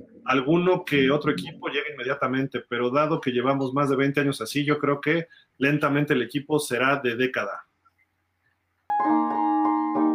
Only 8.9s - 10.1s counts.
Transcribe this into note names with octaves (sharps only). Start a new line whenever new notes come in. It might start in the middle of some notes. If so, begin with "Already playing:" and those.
Already playing: G#5
C6
A#3 D#4 A#5
A#5 C6
C6
G3 A#3 D#4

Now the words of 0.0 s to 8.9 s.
Alguno que otro equipo llegue inmediatamente, pero dado que llevamos más de 20 años así, yo creo que lentamente el equipo será de década.